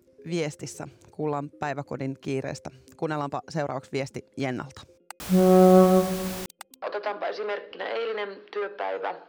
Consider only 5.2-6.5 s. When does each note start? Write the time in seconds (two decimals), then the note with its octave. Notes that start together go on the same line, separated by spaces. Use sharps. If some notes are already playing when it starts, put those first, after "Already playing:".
5.29 F#3